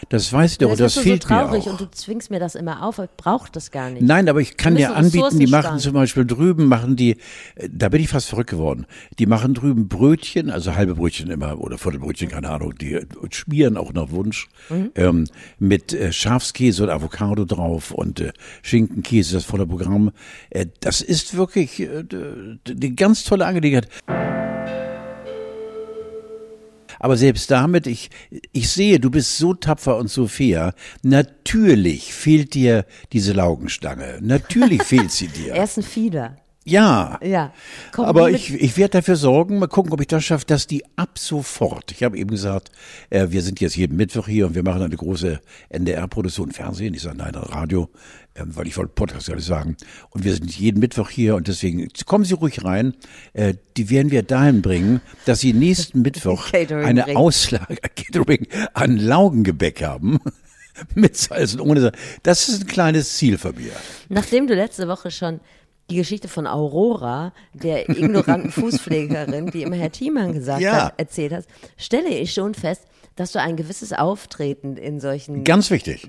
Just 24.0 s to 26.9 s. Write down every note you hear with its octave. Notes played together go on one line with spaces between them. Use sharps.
D2 C3 F3 A3 D4
C5
A4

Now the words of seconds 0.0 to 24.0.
Das weiß ich doch, und das bist du fehlt so traurig mir auch. und du zwingst mir das immer auf. Ich brauche das gar nicht. Nein, aber ich kann dir anbieten, die machen sparen. zum Beispiel drüben, machen die, äh, da bin ich fast verrückt geworden, die machen drüben Brötchen, also halbe Brötchen immer, oder Viertelbrötchen, keine Ahnung, die schmieren auch nach Wunsch, Mhm. ähm, mit äh, Schafskäse und Avocado drauf und äh, Schinkenkäse, das volle Programm. Äh, das ist wirklich äh, eine ganz tolle Angelegenheit.